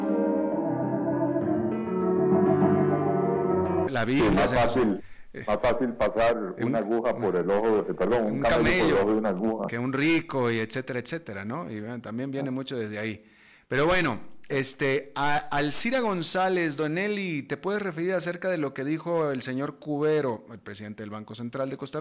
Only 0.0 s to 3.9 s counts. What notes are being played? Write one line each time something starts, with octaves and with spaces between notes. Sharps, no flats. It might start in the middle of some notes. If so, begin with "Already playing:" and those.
Already playing: G3 G#3 C#4 D#4
A#3
A#3
A#3
E3 D4 E4
C3
G3
C3
F3
F3
E4
A2 D#4 F4
A2
A3
F#3
A3 E4 F#4
D3
G2
D3
G2 E4 F#4
D3 E4 F#4
D4 F4 G4
F#3
A#3
F#3
F#2 E4 F#4
F3 E4 F#4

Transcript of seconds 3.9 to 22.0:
la Biblia... más fácil, más fácil pasar una aguja por el ojo, perdón, un, camello, por de una aguja. Que un rico y etcétera, etcétera, ¿no? Y también viene mucho desde ahí. Pero bueno, este, a, Alcira González, Donelli, ¿te puedes referir acerca de lo que dijo el señor Cubero, el presidente del Banco Central de Costa